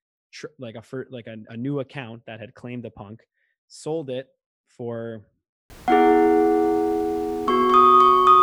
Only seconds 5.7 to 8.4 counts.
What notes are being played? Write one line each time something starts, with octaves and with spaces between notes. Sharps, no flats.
B3 E4 G#4 F#5
B3 F#4 C#6
C#6
D#6
C#6
D#6